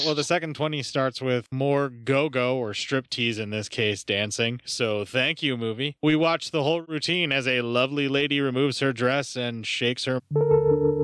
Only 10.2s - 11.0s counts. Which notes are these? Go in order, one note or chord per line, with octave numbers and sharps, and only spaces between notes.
D3 A4
A#4
D#2 A4
D4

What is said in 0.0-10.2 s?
Well, the second 20 starts with more go go or strip tease in this case, dancing. So thank you, movie. We watch the whole routine as a lovely lady removes her dress and shakes her